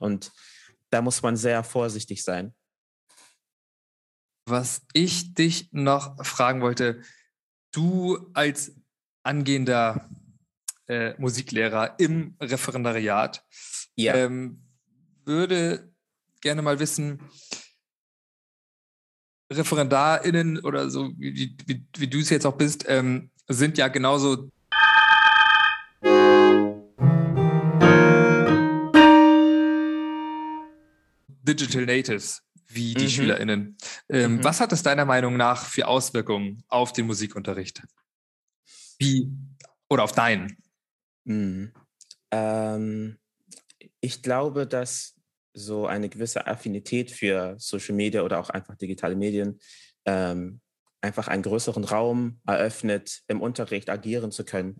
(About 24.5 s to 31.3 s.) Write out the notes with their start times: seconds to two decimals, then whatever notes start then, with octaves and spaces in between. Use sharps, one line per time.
24.72 A5 D#6 G6
26.04 G#2 F#4 G#4 C5
26.99 C#3 E3
27.36 D#3 E3 G4
27.81 F3 A#3 D#4 C#5
28.46 D#4 D#5
28.94 D#4 D5 G6 A#6 F7